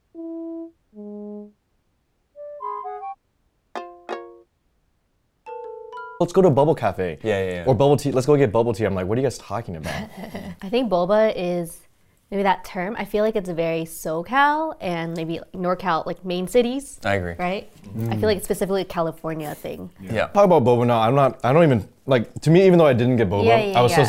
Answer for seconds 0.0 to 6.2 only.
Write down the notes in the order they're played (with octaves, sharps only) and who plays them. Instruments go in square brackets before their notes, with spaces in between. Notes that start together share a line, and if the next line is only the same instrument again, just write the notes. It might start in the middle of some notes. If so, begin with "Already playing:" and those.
[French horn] E4
G#3
[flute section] D5
G#4 B5 C6
G#4 F#5
G5 C#6
[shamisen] F4 C5
F4 A#4 C#5
[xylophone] A#4 B4 A5
A4
B5 F6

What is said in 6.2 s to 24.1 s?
let's go to a bubble cafe." Yeah, yeah, yeah. Or bubble tea. Let's go get bubble tea. I'm like, "What are you guys talking about?" I think boba is maybe that term. I feel like it's very SoCal and maybe NorCal, like main cities, I agree. right? I feel mm. like it's specifically a California thing. Yeah. Talk about boba now. I'm not. I don't even like. To me, even though I didn't get boba, Yeah, yeah, I would still yeah.